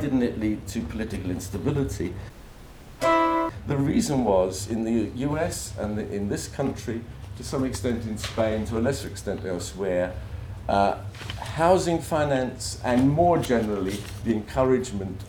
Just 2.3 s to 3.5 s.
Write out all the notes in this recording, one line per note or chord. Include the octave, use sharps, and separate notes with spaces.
D4 E4 C5 E5